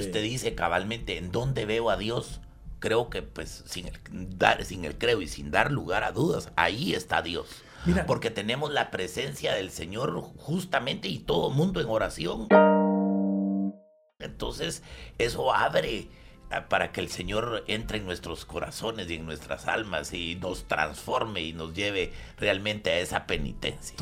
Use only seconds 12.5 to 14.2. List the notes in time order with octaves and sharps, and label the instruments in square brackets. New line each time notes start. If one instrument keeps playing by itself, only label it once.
[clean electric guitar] G2 [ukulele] A#4 D#5 A#5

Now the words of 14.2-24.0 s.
Entonces eso abre para que el Señor entre en nuestros corazones y en nuestras almas y nos transforme y nos lleve realmente a esa penitencia.